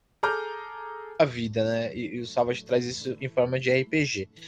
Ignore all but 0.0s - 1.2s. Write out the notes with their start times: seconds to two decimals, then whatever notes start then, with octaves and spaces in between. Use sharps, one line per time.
0.23 G#4 A4 A#5 D6 F6 G6